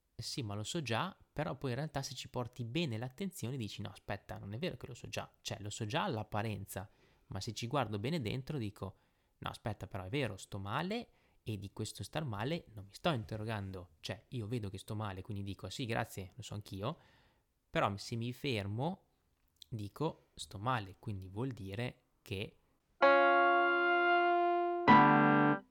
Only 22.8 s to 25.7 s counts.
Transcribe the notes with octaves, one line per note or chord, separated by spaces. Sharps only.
C#4 F4 F5
D3 G3 A3 B3 B5